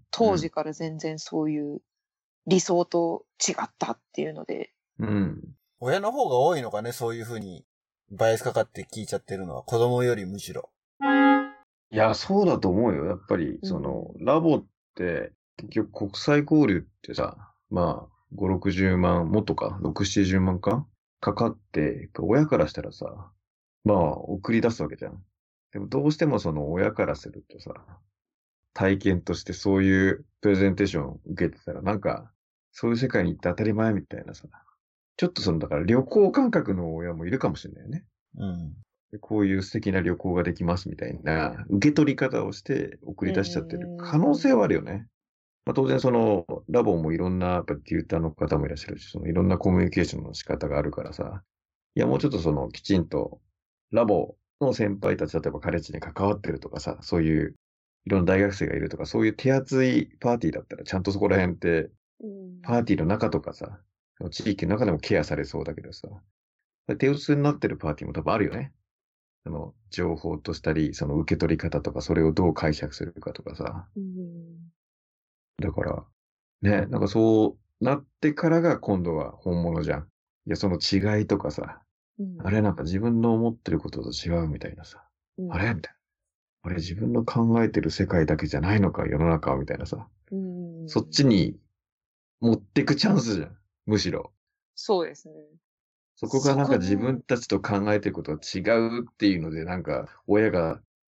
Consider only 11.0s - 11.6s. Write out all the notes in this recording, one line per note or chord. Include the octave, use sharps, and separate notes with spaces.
C4 C#4 G#4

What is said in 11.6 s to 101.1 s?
いや、そうだと思うよ。やっぱり、その、ラボっ て、結局国際交流ってさ、まあ、5、60万、もっとか、6、70万か？かかって、親からしたらさ、まあ、送り出すわけじゃん。でもどうしてもその親からするとさ、体験としてそういうプレゼンテーションを受けてたら、なんか、そういう世界に行って当たり前みたいなさ、ちょっとその、だから旅行感覚の親もいるかもしれないよね。うん。でこういう素敵な旅行ができますみたいな、受け取り方をして送り出しちゃってる可能性はあるよね。まあ、当然その、ラボもいろんな、やっぱテューターの方もいらっしゃるし、そのいろんなコミュニケーションの仕方があるからさ、いや、もうちょっとその、きちんと、ラボの先輩たち、例えばカレッジに関わってるとかさ、そういう、いろんな大学生がいるとか、そういう手厚いパーティーだったら、ちゃんとそこら辺って、パーティーの中とかさ、地域の中でもケアされそうだけどさ、手薄になってるパーティーも多分あるよね。あの、情報としたり、その受け取り方とか、それをどう解釈するかとかさ。だから、ね、なんかそうなってからが今度は本物じゃん。いや、その違いとかさ、あれなんか自分の思ってることと違うみたいなさ、あれみたいな。あれ自分の考えてる世界だけじゃないのか、世の中はみたいなさ。そっちに持ってくチャンスじゃん。むしろ。そうですね。そこがなんか自分たちと考えてることが違うっていうので、なんか親が